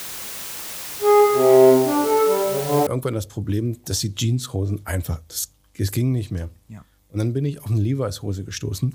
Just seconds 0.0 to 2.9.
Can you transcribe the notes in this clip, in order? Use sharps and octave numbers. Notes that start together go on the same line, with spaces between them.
G#4
C3
D4
A4
G3
C#3
D3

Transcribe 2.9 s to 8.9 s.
irgendwann das Problem, dass die Jeanshosen einfach, das, das ging nicht mehr. Ja. Und dann bin ich auf eine Levi's-Hose gestoßen,